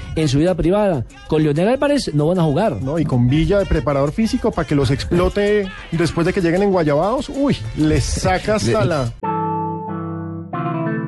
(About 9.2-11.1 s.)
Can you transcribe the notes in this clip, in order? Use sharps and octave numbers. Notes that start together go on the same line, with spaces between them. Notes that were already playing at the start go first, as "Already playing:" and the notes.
G2 E3 A4
G2 E3
D2 C3 E3 F4
F4
E4
A3